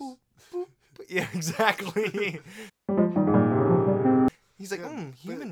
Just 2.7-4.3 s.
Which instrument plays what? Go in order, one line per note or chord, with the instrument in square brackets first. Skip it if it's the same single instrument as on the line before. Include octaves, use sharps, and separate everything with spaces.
[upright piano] G3
[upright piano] F3 [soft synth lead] G#3
[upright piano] D#3 [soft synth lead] G3
[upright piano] G#2
[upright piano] A#2 [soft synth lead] G3
[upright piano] C3
C#3
[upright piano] C3 [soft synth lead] F3
[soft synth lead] G3
C4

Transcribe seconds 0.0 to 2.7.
boop boop. boop. Yeah, exactly.